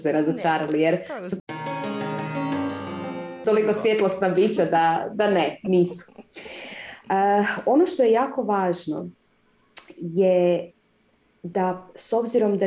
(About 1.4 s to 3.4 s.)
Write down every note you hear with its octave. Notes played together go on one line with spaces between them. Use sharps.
D#3
C#4
G#3
D#3
D#3
C#4
G2
G#3
F3
C4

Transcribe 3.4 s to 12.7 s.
toliko svjetlosna bića da, da ne, nisu. Uh, ono što je jako važno je da s obzirom da